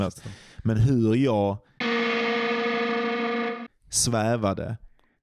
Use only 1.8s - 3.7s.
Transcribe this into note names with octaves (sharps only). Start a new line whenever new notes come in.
A#3 B3